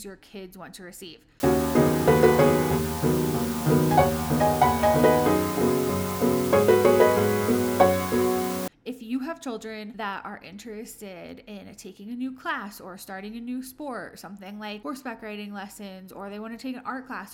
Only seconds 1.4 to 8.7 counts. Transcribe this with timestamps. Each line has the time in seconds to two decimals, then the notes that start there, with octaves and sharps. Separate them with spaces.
1.43 D#2 C#4 F#4
1.75 D#3 F#3 B3 D#4 G#4
2.07 D#2 F#4 B4
2.23 F#4 B4
2.39 D#3 F#3 B3 G#4 C#5
2.71 D#2
3.02 D#3 F#3 B3
3.34 D#2
3.66 D#3 F#3 B3
3.91 G#5
3.97 D#2 C#5 F#5
4.30 D#3 B3
4.40 D#5 G#5
4.61 D#2 F#5 B5
4.83 D#5 G#5
4.94 D#3 B3
5.04 B4 D#5
5.26 F#2 D#4 G#4
5.57 C#3 F#3 B3
5.89 F#2
6.21 C#3 F#3 B3
6.53 G#2 G#4 C#5
6.68 F#4 B4
6.84 F#3 B3 G#4 C#5
7.00 B4 D#5
7.17 G#2
7.48 F#3 B3
7.80 F#2 C#5 F#5
8.12 F#3 B3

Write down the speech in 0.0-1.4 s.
your kids want to receive